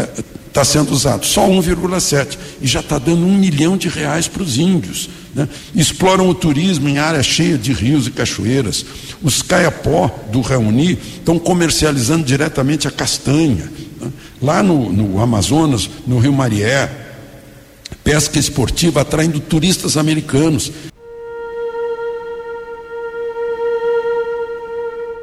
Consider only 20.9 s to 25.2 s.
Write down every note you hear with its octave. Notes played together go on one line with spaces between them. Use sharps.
A#4
A#4
A#4